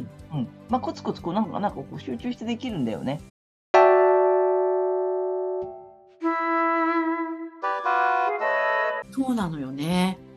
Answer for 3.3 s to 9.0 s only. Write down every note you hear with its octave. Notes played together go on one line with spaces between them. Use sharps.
F#4 D5 E5 G5 A5
E4
G4 B4 D5 D6 G#6
F4 F#4 B4
G#4 F5
A3 A4 B4 C#5 D#5 E6